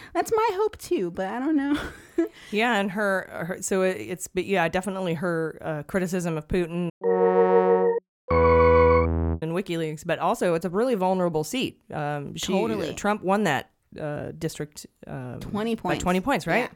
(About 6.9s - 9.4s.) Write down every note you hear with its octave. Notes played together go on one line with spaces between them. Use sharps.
F#3 A#4
E2 B4 C#6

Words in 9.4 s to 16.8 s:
and WikiLeaks, but also it's a really vulnerable seat. Um, she, Totally. Trump won that uh, district um, 20 by points. twenty points, right?